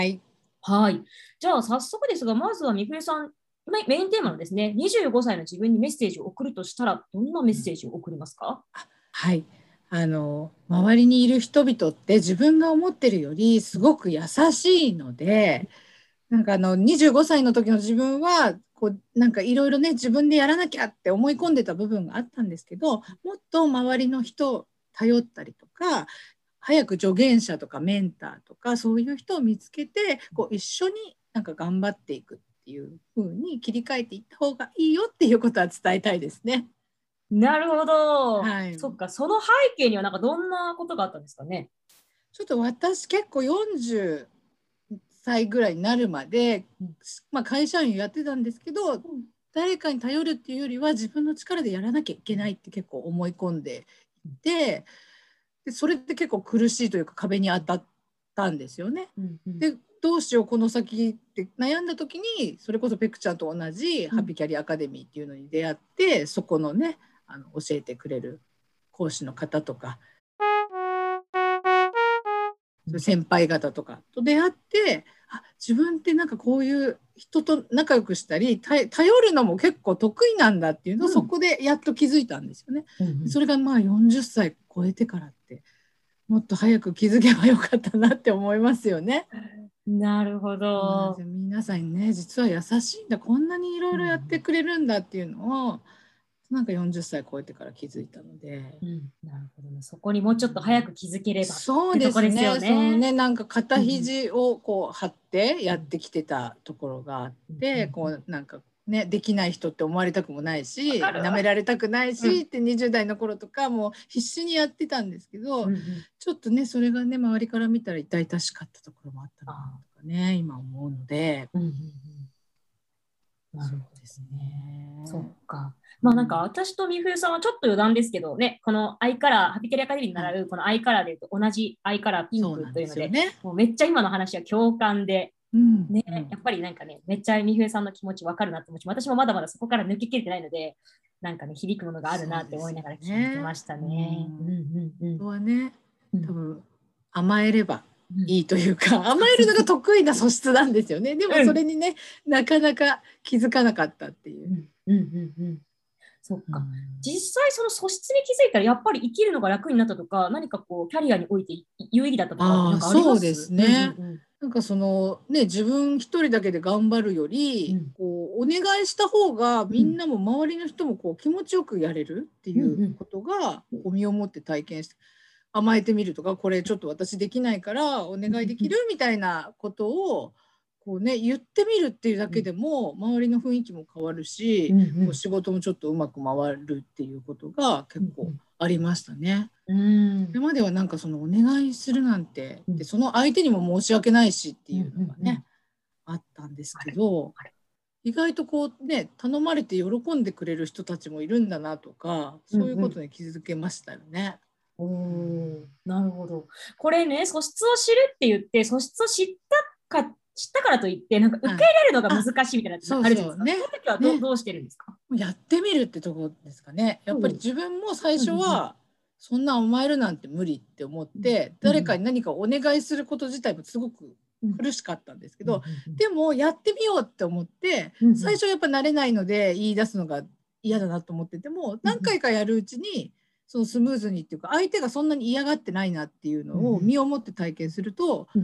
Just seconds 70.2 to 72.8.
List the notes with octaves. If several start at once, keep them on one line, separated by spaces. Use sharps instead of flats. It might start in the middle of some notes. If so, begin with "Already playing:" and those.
G#4
F#4
F#4
F#4
A#4
G#4